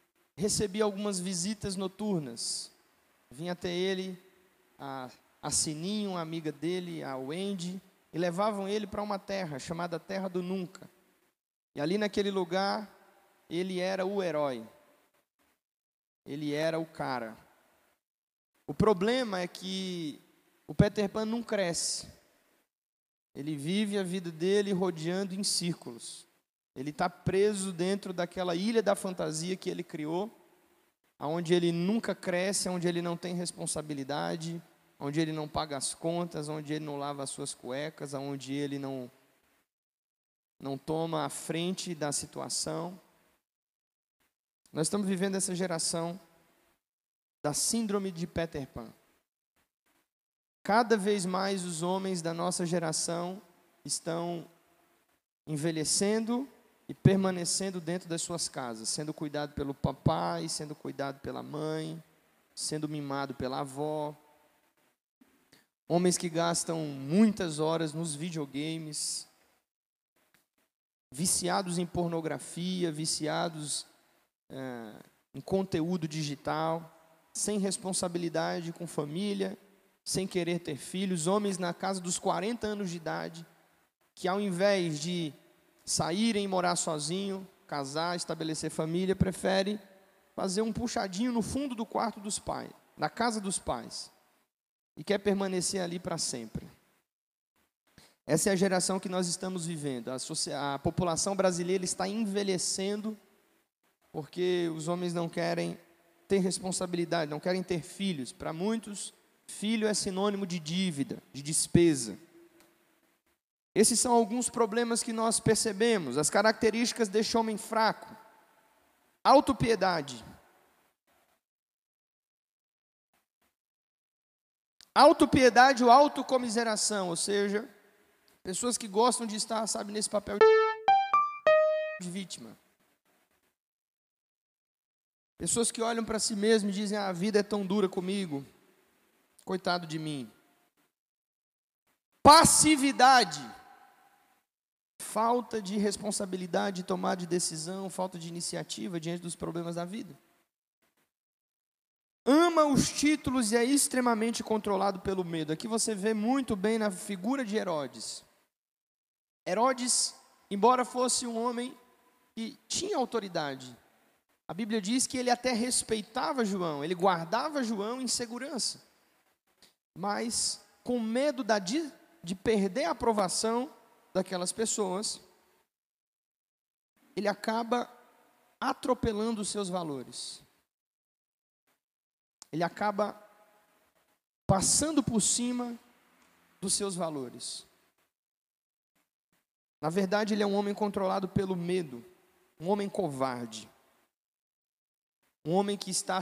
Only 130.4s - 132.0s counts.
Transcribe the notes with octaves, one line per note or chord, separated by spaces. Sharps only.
A4
G5
D6
D#5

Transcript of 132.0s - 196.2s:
de vítima. Pessoas que olham para si mesmo e dizem: ah, a vida é tão dura comigo, coitado de mim. Passividade, falta de responsabilidade, de tomar de decisão, falta de iniciativa diante dos problemas da vida. Ama os títulos e é extremamente controlado pelo medo. Aqui você vê muito bem na figura de Herodes. Herodes, embora fosse um homem que tinha autoridade, a Bíblia diz que ele até respeitava João, ele guardava João em segurança. Mas, com medo da, de, de perder a aprovação daquelas pessoas, ele acaba atropelando os seus valores. Ele acaba passando por cima dos seus valores. Na verdade, ele é um homem controlado pelo medo, um homem covarde. Um homem que está